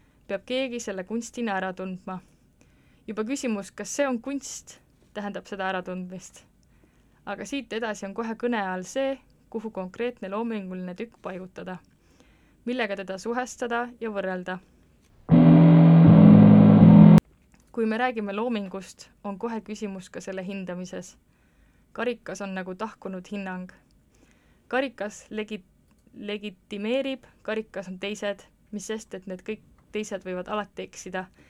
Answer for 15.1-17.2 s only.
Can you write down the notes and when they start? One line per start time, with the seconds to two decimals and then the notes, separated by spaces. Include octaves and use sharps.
15.31 E3 B3 D4
16.06 A2 E3 G#3
16.81 E3 G#3 B3